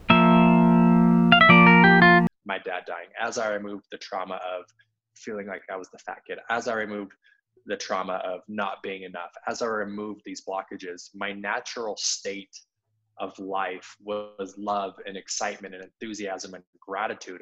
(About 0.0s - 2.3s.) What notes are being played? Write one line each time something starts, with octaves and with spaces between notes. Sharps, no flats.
F3 A#3 E5
F5
E5
F3 A#3 D5
A#4
G4
F4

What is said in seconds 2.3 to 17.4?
my dad dying as i removed the trauma of feeling like i was the fat kid as i removed the trauma of not being enough. As I removed these blockages, my natural state of life was love and excitement and enthusiasm and gratitude.